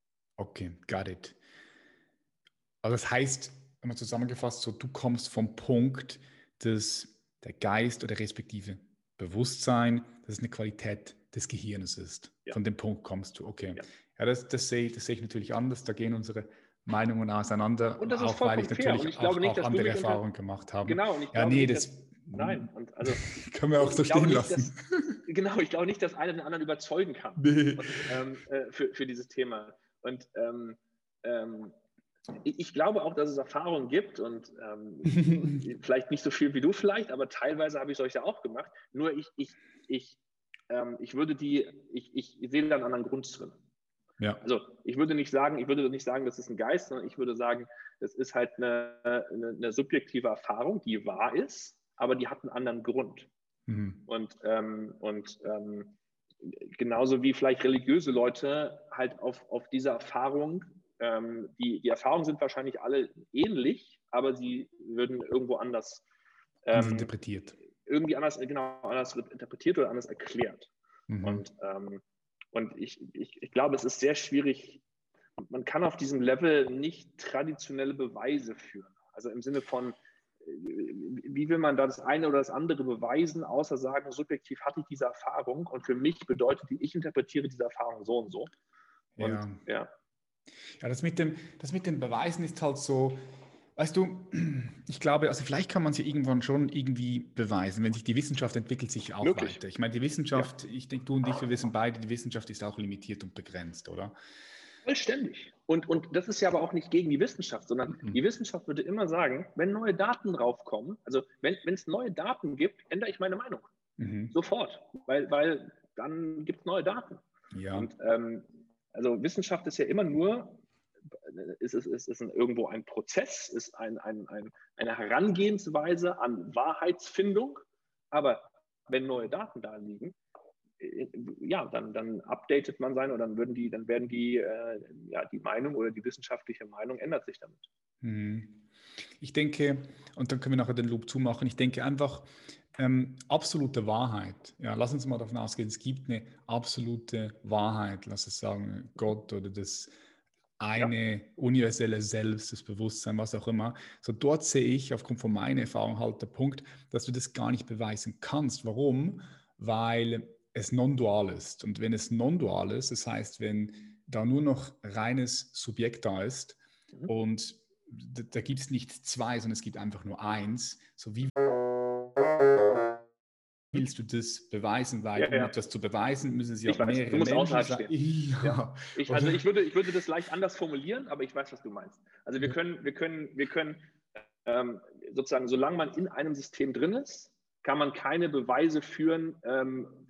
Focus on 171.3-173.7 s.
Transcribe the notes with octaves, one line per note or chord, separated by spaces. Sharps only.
C#3
B2
C#3
D#3
C#3
G#2
B2
A#2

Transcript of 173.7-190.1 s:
willst du das beweisen? Weil, ja, ja. um etwas zu beweisen, müssen sie auch weiß, mehrere Menschen sein. Ja. ja. Ich, also ich würde, ich würde das leicht anders formulieren, aber ich weiß, was du meinst. Also wir können, wir können, wir können ähm, sozusagen, solange man in einem System drin ist, kann man keine Beweise führen, ähm,